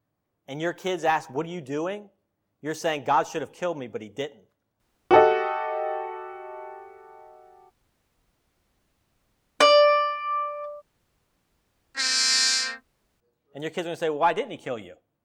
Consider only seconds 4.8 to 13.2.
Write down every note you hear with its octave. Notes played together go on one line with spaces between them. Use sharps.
F#4 G4 A4 D#5
D5
A#3 C4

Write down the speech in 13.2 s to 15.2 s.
And your kids are going to say, Why didn't he kill you?